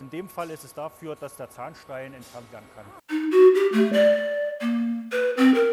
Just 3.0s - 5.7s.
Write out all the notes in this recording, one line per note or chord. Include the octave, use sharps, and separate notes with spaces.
D#4
F#4
G4
A3
D5
A#3
B4
C4
A#4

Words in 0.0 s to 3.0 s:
In dem Fall ist es dafür, dass der Zahnstein entfernt werden kann.